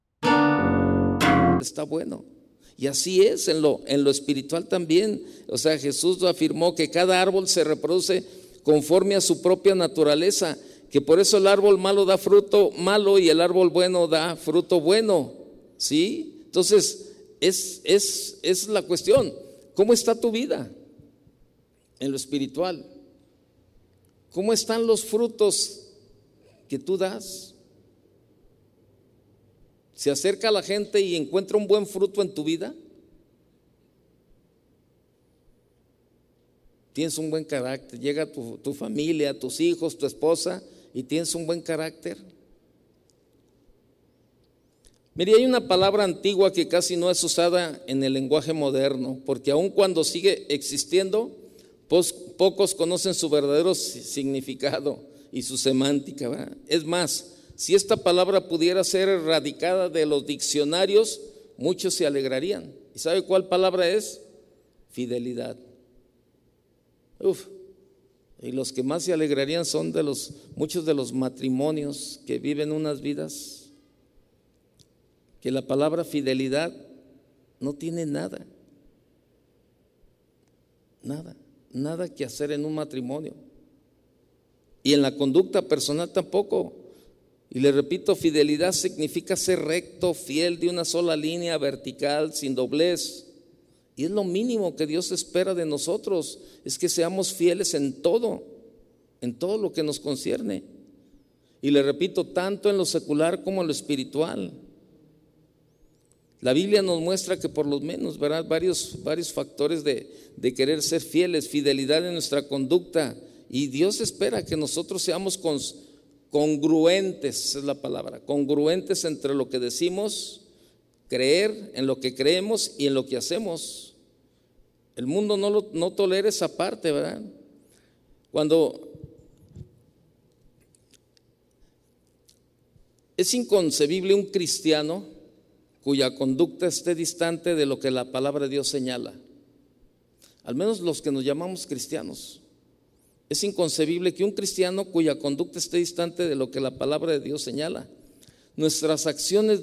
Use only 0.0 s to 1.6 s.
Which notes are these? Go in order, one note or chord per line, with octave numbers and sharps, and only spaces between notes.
D3 A#3 B3 D4
F#1
F1 F2 G#2 C#3